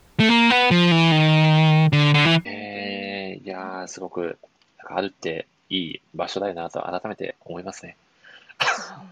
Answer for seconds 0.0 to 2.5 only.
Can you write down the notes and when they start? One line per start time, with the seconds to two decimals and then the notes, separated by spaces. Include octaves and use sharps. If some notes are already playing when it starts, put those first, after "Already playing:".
0.20 A3
0.29 A#3
0.50 B3
0.71 F3
0.91 E3
1.12 D#3
1.93 D3
2.14 D3
2.25 E3